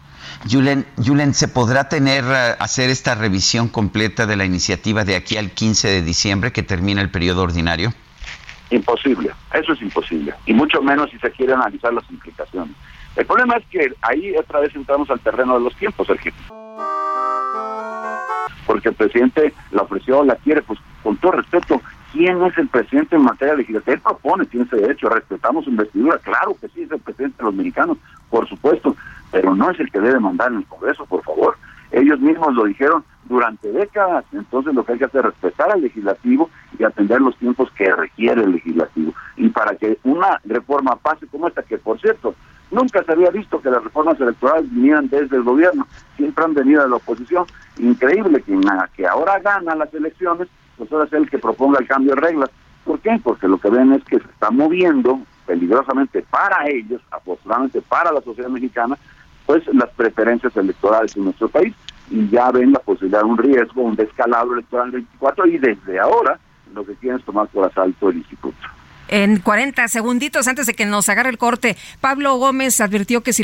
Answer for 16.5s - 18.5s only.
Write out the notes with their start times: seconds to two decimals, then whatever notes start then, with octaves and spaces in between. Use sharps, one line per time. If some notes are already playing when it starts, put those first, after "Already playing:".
Already playing: A3
16.77 D#4 G4
17.15 C4
17.53 A3 A4
17.78 A#4
17.91 F#4
18.03 C5
18.28 F#4 A4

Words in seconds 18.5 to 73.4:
porque el presidente la ofreció, la quiere, pues con todo respeto, ¿quién es el presidente en materia legislativa? Él propone, tiene ese derecho, respetamos su investidura, claro que sí, es el presidente de los mexicanos, por supuesto, pero no es el que debe mandar en el Congreso, por favor. Ellos mismos lo dijeron durante décadas, entonces lo que hay que hacer es respetar al legislativo y atender los tiempos que requiere el legislativo. Y para que una reforma pase como esta, que por cierto, nunca se había visto que las reformas electorales vinieran desde el gobierno, siempre han venido de la oposición. Increíble que, que ahora gana las elecciones, pues ahora es el que proponga el cambio de reglas. ¿Por qué? Porque lo que ven es que se está moviendo peligrosamente para ellos, afortunadamente para la sociedad mexicana, pues las preferencias electorales en nuestro país y ya ven la posibilidad de un riesgo, un descalabro electoral 24 y desde ahora lo que quieren es tomar por asalto el instituto. En 40 segunditos antes de que nos agarre el corte, Pablo Gómez advirtió que si